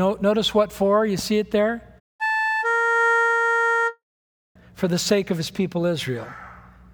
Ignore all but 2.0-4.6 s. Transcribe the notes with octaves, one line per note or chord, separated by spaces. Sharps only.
A5
A#4